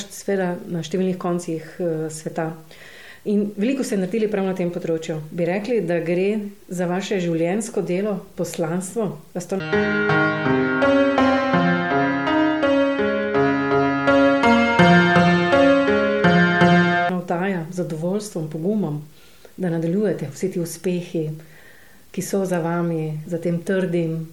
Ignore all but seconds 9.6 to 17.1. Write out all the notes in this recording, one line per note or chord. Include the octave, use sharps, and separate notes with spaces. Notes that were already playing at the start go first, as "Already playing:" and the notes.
Already playing: D#3
G#3
D#3
C3
C#4
C4
F3
C#3
D#4
C#4
G#3
C#3
C#3
C#4
A#3
F3
F3
C#4
G#3
F3
F3